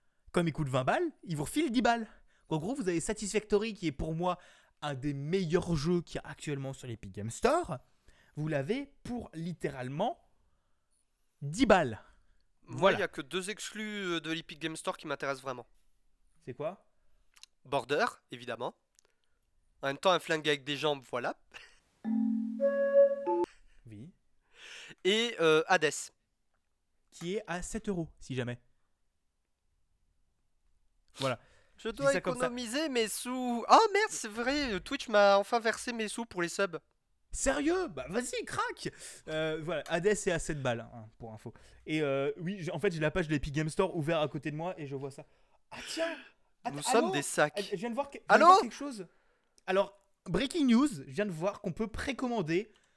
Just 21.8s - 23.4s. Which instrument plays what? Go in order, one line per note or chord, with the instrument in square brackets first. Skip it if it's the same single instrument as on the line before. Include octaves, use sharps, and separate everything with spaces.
[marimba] A3 C4
[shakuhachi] C#5
[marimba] F4 [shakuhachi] A5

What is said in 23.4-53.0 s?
Oui. Et euh, Hades. Qui est à 7 euros, si jamais. Voilà. Je dois économiser mes sous. Oh merde, c'est vrai, Twitch m'a enfin versé mes sous pour les subs. Sérieux? Bah vas-y, craque Euh, Voilà, Hades est à 7 balles, hein, pour info. Et euh, oui, en fait, j'ai la page de l'Epic Game Store ouverte à côté de moi et je vois ça. Ah tiens Nous allô? sommes des Ah, sacs. Je viens de voir, que- je viens de Allô? voir quelque chose. Alors, breaking news, je viens de voir qu'on peut précommander